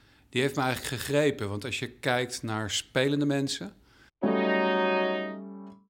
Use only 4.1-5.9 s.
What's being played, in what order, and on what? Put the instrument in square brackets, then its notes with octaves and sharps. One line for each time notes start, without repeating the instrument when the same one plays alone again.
[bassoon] F#3 [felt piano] G3 A3 C#4 [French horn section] D#4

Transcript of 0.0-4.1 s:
die heeft me eigenlijk gegrepen. Want als je kijkt naar spelende mensen,